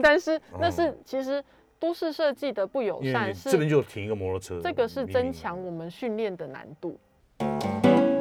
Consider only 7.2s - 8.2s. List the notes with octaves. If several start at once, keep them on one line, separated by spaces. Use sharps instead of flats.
D2
G2
E2 E3 G3 B3 C#4
C#4